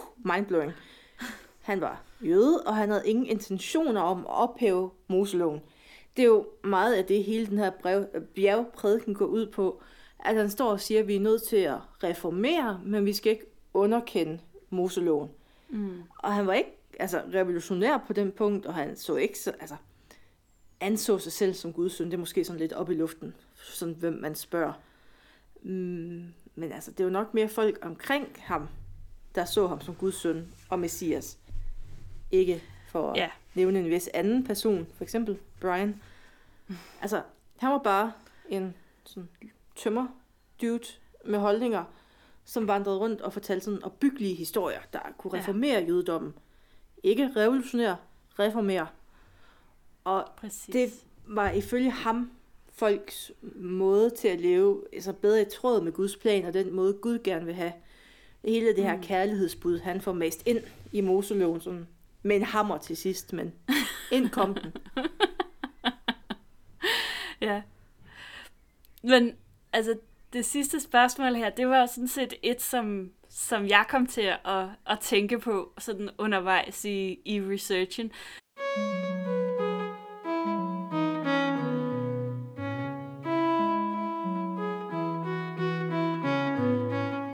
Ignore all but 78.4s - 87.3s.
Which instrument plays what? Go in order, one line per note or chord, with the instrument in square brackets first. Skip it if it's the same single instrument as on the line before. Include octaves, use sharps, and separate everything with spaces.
[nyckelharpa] C#5
[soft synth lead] G#3
F#3
F#3
[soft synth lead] F#3 [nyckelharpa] B4
[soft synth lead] F#3 [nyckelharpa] G#4
[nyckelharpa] E4
[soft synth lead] G#3
F#3
[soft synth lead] E3 [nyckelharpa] D#4
[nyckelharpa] C#4
[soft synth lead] D#3 [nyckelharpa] B3
[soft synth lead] B2
[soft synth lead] G#2 [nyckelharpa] C#4
[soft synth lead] A2
B2
C#3
[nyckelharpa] E4
[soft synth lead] G#3
[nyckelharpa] E4
[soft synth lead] F#3
[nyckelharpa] G#4
[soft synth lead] E3 [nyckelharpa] E4
[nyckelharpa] F#4
[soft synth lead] E3 [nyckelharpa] F#4
[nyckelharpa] E4
[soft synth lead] C#3 [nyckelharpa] C#4
[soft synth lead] A2 [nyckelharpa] B3
[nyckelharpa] C#4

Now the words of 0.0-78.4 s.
mindblowing. Han var jøde, og han havde ingen intentioner om at ophæve Moseloven. Det er jo meget af det, hele den her brev, bjergprædiken går ud på, at han står og siger, at vi er nødt til at reformere, men vi skal ikke underkende Moseloven. Mm. Og han var ikke altså, revolutionær på den punkt, og han så ikke så, altså, anså sig selv som Guds søn. Det er måske sådan lidt op i luften, sådan hvem man spørger. Mm, men altså, det er jo nok mere folk omkring ham, der så ham som Guds søn og Messias. Ikke for at ja. nævne en vis anden person, for eksempel Brian. Altså, han var bare en sådan tømmer dude med holdninger, som vandrede rundt og fortalte sådan opbyggelige historier, der kunne reformere ja. jødedommen. Ikke revolutionere, reformere. Og Præcis. det var ifølge ham folks måde til at leve altså bedre i tråd med Guds plan, og den måde Gud gerne vil have. Hele det her mm. kærlighedsbud, han får mest ind i Moseloven, sådan, med en hammer til sidst, men ind kom den. ja. Men altså, det sidste spørgsmål her, det var sådan set et, som, som jeg kom til at, at tænke på sådan undervejs i, i researchen.